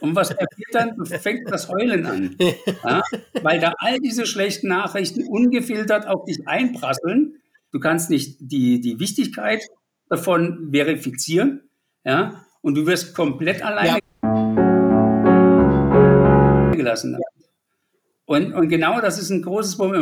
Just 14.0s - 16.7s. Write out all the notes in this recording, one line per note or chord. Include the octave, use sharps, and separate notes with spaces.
A2
F#3 C#4 F#4
A2
F#3 C#4 F#4
C#2
C#3 F#3 C#4 G#4
C#2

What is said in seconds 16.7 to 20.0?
gelassen. Und, und genau das ist ein großes Problem.